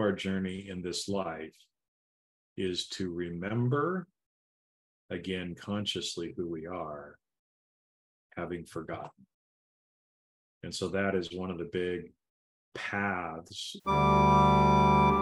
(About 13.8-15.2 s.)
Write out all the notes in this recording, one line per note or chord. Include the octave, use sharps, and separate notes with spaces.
D2 G3 D6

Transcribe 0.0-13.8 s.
our journey in this life is to remember again consciously who we are having forgotten. And so that is one of the big paths